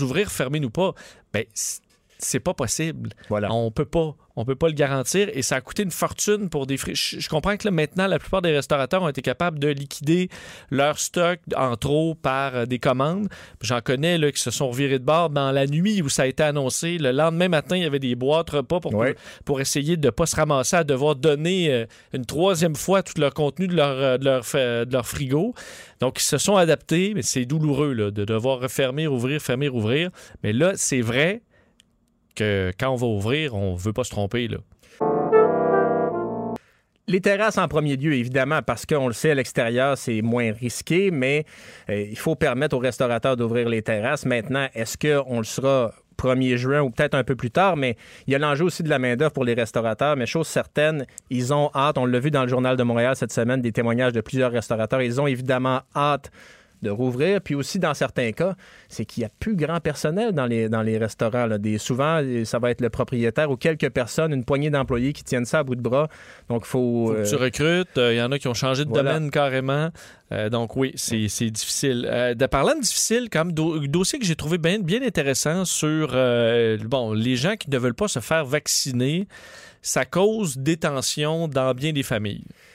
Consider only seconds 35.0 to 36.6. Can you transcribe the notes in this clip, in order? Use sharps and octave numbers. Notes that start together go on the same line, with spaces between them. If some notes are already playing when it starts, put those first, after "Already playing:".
Already playing: E2 D3 F3 A3
G2 E3 A#3 A4
G4
A#1 A#2 A3 F4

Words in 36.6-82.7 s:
Les terrasses en premier lieu, évidemment, parce qu'on le sait, à l'extérieur, c'est moins risqué, mais euh, il faut permettre aux restaurateurs d'ouvrir les terrasses. Maintenant, est-ce qu'on le sera 1er juin ou peut-être un peu plus tard, mais il y a l'enjeu aussi de la main-d'œuvre pour les restaurateurs. Mais chose certaine, ils ont hâte, on l'a vu dans le Journal de Montréal cette semaine, des témoignages de plusieurs restaurateurs, ils ont évidemment hâte de rouvrir. Puis aussi, dans certains cas, c'est qu'il n'y a plus grand personnel dans les, dans les restaurants. là. Des, souvent, ça va être le propriétaire ou quelques personnes, une poignée d'employés qui tiennent ça à bout de bras. Donc, il faut... Faut que euh, tu recrutes. Il y en a qui ont changé de voilà. domaine carrément. Euh, donc oui, c'est c'est difficile. Euh, de parlant de difficile, quand même, do- dossier que j'ai trouvé bien, bien intéressant sur euh, bon les gens qui ne veulent pas se faire vacciner, ça cause des tensions dans bien des familles.